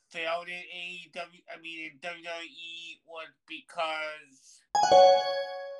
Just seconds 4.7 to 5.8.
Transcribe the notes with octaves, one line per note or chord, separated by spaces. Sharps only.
G#5
F#5
C#5